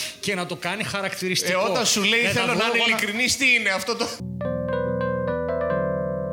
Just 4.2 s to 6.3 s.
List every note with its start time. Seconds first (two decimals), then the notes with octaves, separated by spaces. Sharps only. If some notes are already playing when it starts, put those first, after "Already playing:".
Already playing: E2 B2 F#3
4.41 D5
4.45 E2 C5
4.69 C5
4.73 B4
4.86 B2 F#3
5.01 C5
5.28 E2 B4 D5
5.49 C5 E5
5.61 D5
5.69 D3 F#3 C5